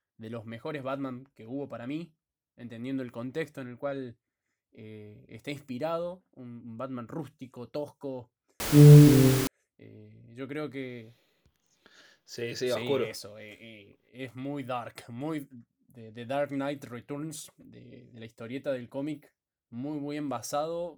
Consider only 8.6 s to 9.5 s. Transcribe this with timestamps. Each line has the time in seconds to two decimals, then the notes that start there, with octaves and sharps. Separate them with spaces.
8.73 D3
9.06 C3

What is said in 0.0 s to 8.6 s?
de los mejores Batman que hubo para mí, entendiendo el contexto en el cual eh, está inspirado. Un, Batman rústico, tosco.